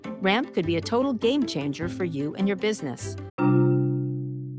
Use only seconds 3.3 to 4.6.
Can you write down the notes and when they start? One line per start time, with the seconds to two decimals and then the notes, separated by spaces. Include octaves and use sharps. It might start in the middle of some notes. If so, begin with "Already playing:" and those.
3.38 C3 G3 D4 F4 A#5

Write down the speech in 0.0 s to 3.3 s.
Ramp could be a total game changer for you and your business.